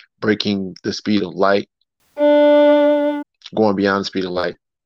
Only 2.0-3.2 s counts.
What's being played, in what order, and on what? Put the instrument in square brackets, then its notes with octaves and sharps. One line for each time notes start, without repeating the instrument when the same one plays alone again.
[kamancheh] D4 [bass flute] D5